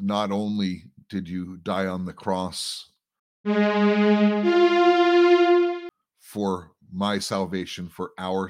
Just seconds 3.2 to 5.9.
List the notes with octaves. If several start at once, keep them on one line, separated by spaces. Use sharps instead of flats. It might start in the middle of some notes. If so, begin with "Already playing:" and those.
G#3
F4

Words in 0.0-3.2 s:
not only did you die on the cross